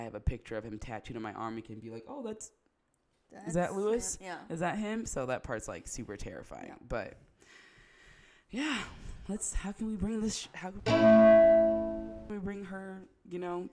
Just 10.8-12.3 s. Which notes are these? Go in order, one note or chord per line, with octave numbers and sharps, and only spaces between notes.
A3 C#4 E4